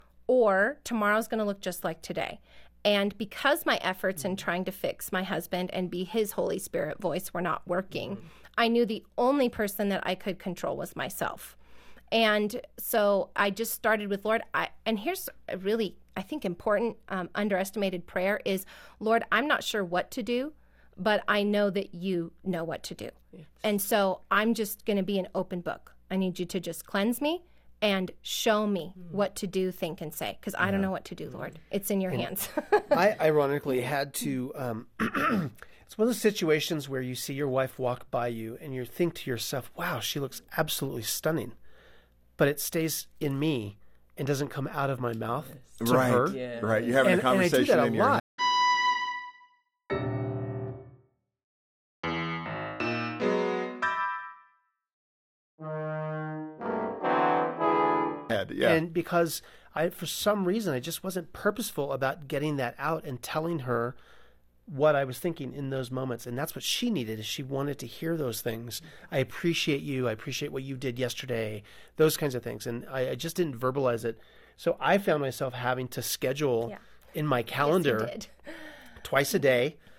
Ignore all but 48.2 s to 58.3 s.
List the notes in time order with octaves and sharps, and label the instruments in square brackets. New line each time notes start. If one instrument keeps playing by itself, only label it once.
[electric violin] B5
[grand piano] D#1 C3 D4 E6 A#6 C#7
[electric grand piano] E2
G#1
A#2 D#4 E7
F#3 G#3 B3
B5 D6 E6 G6 A6 A#6
[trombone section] D#3
C2 G2 B2 A3 A#3
D3 E3 F#3 B3 C4 D4
G#1 D2 E3 D4 E4 G#4